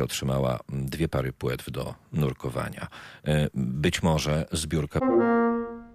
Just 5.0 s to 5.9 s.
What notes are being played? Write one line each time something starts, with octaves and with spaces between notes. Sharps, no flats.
C4
A#2
A#3